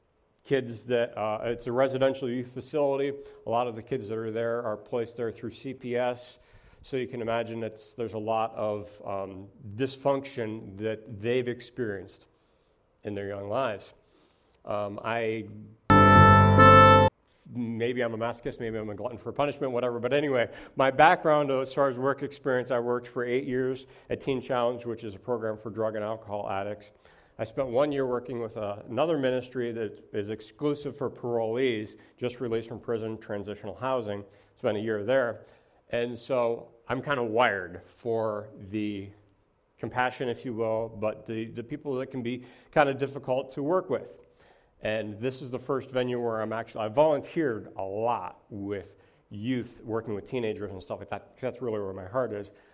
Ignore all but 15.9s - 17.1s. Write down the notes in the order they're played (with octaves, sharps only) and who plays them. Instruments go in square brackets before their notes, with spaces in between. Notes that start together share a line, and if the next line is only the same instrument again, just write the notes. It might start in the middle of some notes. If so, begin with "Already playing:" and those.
Already playing: [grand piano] G1 G2 C4 [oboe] A4
[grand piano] G1
[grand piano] C4 [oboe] A4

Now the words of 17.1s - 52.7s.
maybe I'm a masochist, maybe I'm a glutton for punishment, whatever. But anyway, my background as far as work experience, I worked for eight years at Teen Challenge, which is a program for drug and alcohol addicts. I spent one year working with uh, another ministry that is exclusive for parolees, just released from prison, transitional housing. Spent a year there. And so I'm kind of wired for the compassion, if you will, but the, the people that can be kind of difficult to work with. And this is the first venue where I'm actually, I volunteered a lot with youth, working with teenagers and stuff like that, because that's really where my heart is.